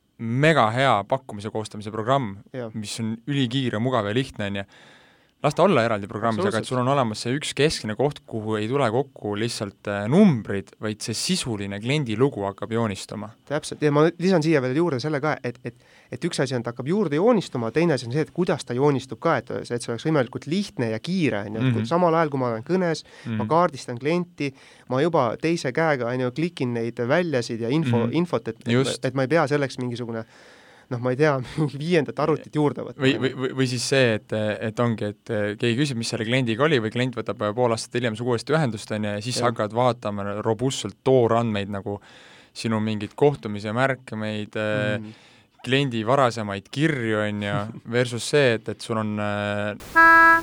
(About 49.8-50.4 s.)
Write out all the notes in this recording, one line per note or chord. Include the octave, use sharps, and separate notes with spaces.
E4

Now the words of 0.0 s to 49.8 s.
mega hea pakkumise koostamise programm, mis on ülikiire, mugav ja lihtne, on ju, las ta olla eraldi programmis, aga et sul on olemas see üks keskne koht, kuhu ei tule kokku lihtsalt äh, numbrid, vaid see sisuline kliendi lugu hakkab joonistuma. täpselt, ja ma lisan siia veel juurde selle ka, et, et et üks asi on, ta hakkab juurde joonistuma, teine asi on see, et kuidas ta joonistub ka, et, et see oleks võimalikult lihtne ja kiire, on ju, et mhm. samal ajal, kui ma olen kõnes mm, -hmm. ma mhm. kaardistan klienti, ma juba teise käega, on ju, klikin neid väljasid ja info mm, -hmm. infot, et, et, et ma ei pea selleks mingisugune noh, ma ei tea, mingi viiendat arvutit juurde võtma. või, või, või, siis see, et, et ongi, et keegi küsib, mis selle kliendiga oli või klient võtab pool aastat hiljem sinuga uuesti ühendust, on ju, ja siis ja. hakkad vaatama robustselt toorandmeid nagu sinu mingeid kohtumise märkmeid mm., kliendi varasemaid kirju, on ju, versus see, et, et sul on